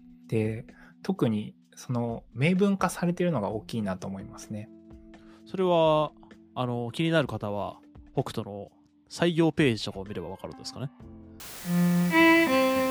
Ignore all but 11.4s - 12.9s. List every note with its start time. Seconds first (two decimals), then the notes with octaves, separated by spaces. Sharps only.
11.64 F3
12.14 E4
12.50 C4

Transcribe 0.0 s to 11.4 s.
で、特にその明文化されているのが大きいなと思いますね。それは、あの、気になる方は、北斗の採用ページとかを見ればわかるんですかね？